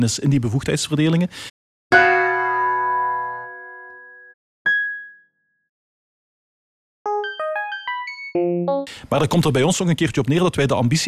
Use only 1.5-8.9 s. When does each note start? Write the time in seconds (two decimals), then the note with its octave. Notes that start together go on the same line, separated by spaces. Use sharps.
1.92 B2 F#4 F5 F#6 G#6
4.66 G#6
7.06 G#4
7.24 G6
7.40 D#5
7.56 G#5
7.72 G6
7.87 B5
8.07 C#7
8.35 F3
8.68 C#4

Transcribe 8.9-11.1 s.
Maar daar komt er bij ons nog een keertje op neer dat wij de ambitie